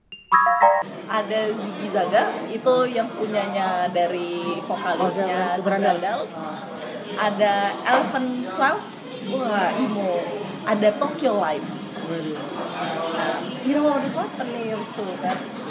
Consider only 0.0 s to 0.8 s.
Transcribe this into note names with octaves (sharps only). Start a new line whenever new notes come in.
F7
B5 C#6 D#6 E6 G#6 A#6
F5
D5 G5 A#5 C6 A#6 B6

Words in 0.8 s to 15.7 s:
Ada Ziggy Zaga, itu yang punyanya dari vokalisnya Oh, Brandals. Ada Elephant Twelve, wah imo. Ada Tokyo. Waduh. Nah, Irama Wadi Selatan nih kan.